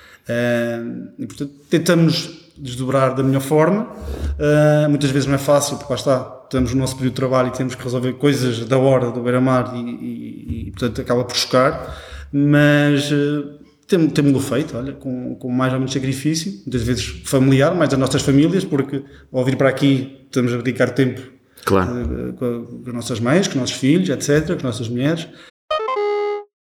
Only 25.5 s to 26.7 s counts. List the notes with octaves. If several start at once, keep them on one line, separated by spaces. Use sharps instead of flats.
D#5
A4
C5
G#4